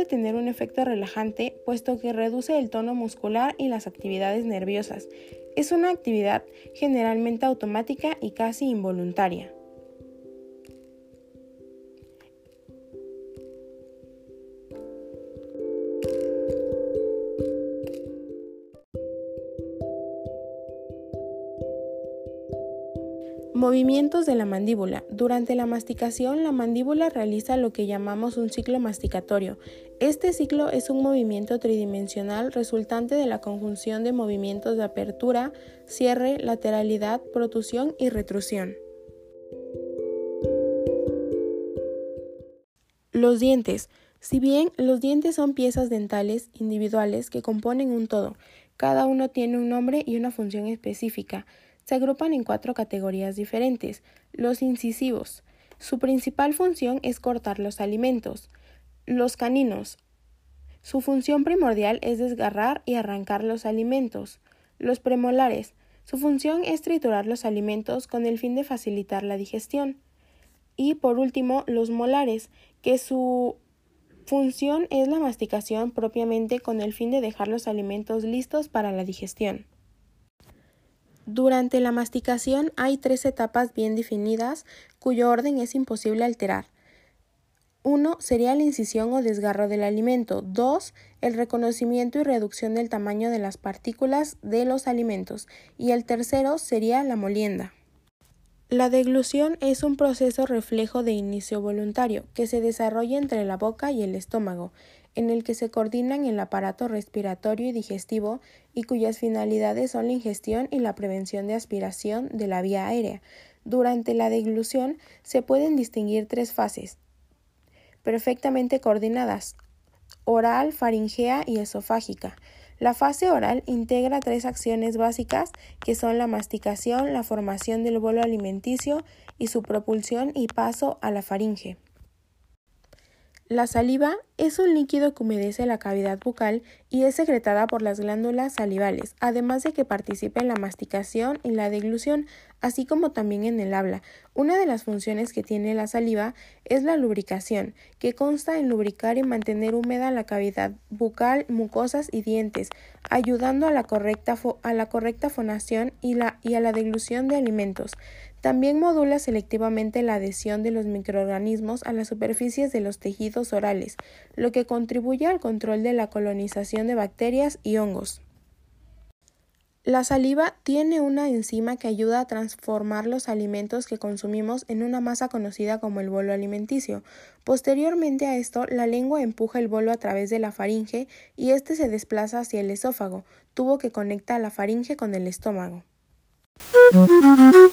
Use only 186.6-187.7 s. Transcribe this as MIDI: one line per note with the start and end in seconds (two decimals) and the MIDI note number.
186.74 186.88 71
186.93 187.07 54
187.08 187.19 65
187.22 187.37 61
187.37 187.50 60
187.53 187.65 66